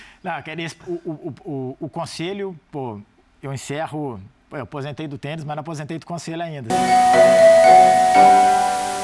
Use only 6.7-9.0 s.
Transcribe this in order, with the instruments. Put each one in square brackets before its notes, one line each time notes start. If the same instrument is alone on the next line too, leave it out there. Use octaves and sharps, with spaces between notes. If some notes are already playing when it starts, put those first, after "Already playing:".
Already playing: [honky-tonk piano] F#3 B3 F#4
[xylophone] F#5
[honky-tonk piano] F#3 B3 F#4 [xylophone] E5
[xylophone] E5
[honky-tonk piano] F#3 B3 F#4 [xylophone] F#5
[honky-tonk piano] G3 D4 G4 B4 [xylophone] F#5